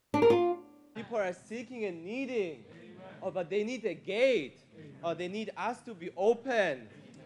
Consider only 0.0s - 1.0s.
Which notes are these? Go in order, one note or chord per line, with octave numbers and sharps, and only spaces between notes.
D4
A#4
F4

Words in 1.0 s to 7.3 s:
People are seeking and needing, uh, but they need a gate. Uh, they need us to be open.